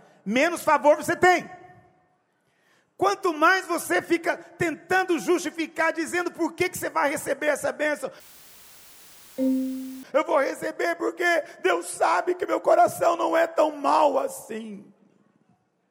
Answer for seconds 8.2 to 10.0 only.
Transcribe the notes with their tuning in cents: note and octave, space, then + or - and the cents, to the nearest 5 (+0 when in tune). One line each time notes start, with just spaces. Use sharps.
C4 +0 C5 +0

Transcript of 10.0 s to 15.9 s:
eu vou receber porque Deus sabe que meu coração não é tão mal assim.